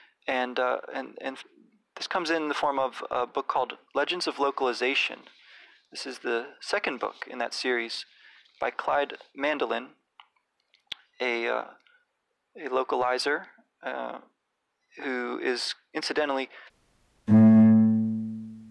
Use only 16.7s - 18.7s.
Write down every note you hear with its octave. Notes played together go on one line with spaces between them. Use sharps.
A2